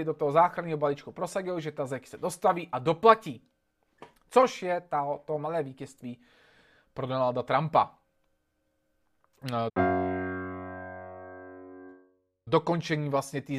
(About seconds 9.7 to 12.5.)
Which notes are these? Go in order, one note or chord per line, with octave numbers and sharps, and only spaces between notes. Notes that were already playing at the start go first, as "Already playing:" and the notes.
F#2 F5